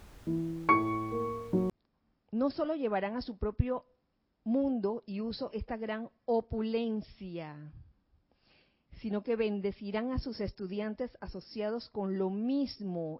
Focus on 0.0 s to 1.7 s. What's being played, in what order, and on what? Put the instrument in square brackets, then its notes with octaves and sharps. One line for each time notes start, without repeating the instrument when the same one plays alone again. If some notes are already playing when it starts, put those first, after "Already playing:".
[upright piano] E3
A2 C#6 C#7
A#3
F#3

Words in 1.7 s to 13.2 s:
no solo llevarán a su propio mundo y uso esta gran opulencia, sino que bendecirán a sus estudiantes asociados con lo mismo.